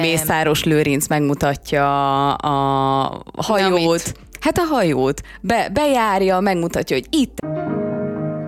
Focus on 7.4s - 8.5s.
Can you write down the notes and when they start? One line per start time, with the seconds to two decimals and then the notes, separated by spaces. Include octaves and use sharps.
7.43 D#3 D#4
7.56 F4
7.67 G#2 A#3 D#4
7.92 G#2
8.16 D#3